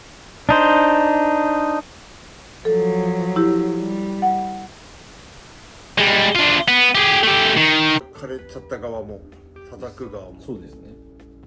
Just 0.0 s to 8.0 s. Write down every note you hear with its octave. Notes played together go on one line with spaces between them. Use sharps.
D4 D#4 C5
F3 F#3 A4
E4 G4
G3
F#5
G3 G#3
D4 F4
B3
G4 G#4
A3 G4
D#3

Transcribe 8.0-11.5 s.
叩かれちゃった側も叩く側も。そうですね。